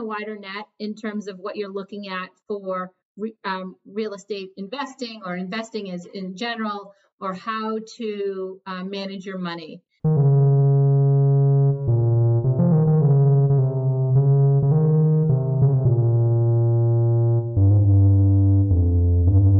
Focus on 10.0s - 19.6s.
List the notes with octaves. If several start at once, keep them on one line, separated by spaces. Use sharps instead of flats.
D#3
C#3
A#2
C3
F3
D#3
D#3
C#3
C#3
C3
C#3
C#3
D#3
C3
C#3
C3
A#2
G2
G#2
G2
F2
G2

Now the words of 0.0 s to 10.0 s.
wider net in terms of what you're looking at for re, um, real estate investing or investing as in general, or how to uh, manage your money.